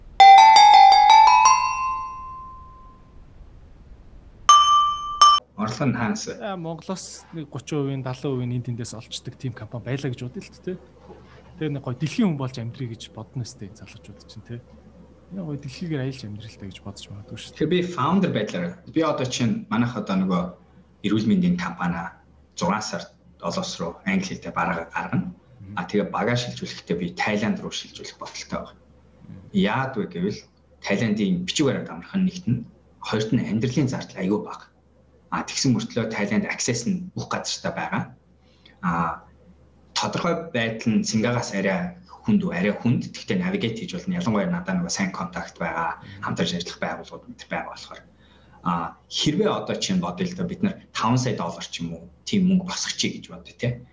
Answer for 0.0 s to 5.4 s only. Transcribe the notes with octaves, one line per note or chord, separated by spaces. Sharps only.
G5
A5
G#5
G5
G#5
A5
B5
C6
D6
D6